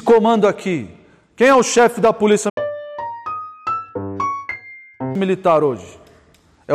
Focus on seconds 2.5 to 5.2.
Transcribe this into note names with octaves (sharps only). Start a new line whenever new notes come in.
D5
A#5
D#6
E6
G2
C#6
C7
C3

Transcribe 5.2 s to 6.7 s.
militar hoje? É